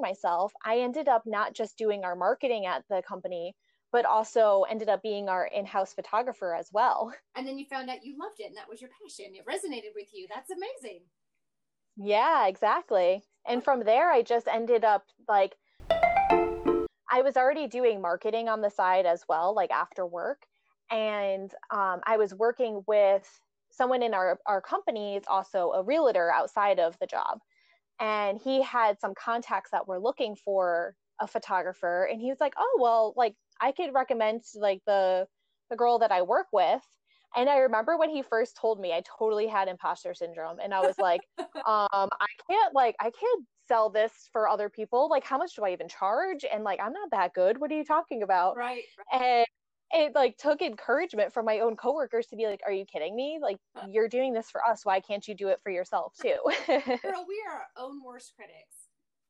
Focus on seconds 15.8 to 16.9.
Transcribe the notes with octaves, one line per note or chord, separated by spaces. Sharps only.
E5
F5
G5
D4 F4 A4 F5 A5
D4 F4 A4